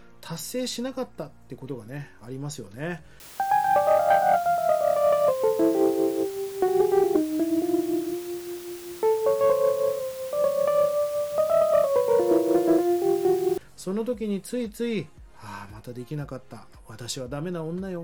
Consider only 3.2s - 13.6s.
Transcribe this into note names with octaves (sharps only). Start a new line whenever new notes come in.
G5
G#5
G5
D5
D#5
F5
G5
F#5
F5
F5
E5
D#5
D5
D5
D5
C5
A4
E4
G4
F#4
G4
G#4
G4
F4
D#4
E4
F4
A4
C#5
C#5
C5
D5
C#5
D5
D#5
E5
D#5
D5
C#5
B4
A#4
F4
E4
F4
E4
F4
G4
F#4